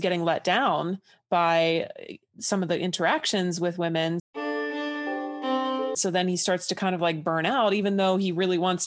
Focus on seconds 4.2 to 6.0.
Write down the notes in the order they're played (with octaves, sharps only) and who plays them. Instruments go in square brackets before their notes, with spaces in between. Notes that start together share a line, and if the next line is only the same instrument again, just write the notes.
[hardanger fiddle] D4 [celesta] A4 F5 D6
[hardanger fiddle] D4
[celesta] G4 C5 G5 D6
[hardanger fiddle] C4
[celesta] A4 C5